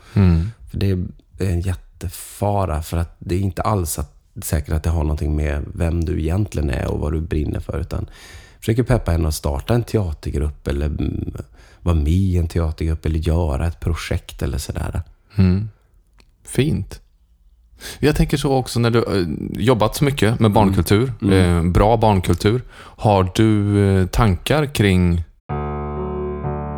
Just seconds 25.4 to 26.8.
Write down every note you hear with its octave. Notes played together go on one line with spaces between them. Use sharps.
D2
F#3
D2